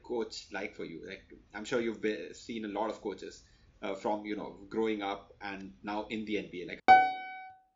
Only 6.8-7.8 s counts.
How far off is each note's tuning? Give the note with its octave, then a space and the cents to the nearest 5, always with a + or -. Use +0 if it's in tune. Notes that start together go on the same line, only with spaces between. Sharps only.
F#5 +30